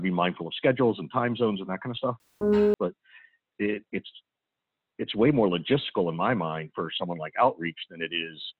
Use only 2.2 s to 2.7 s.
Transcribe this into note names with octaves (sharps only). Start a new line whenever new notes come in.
G#3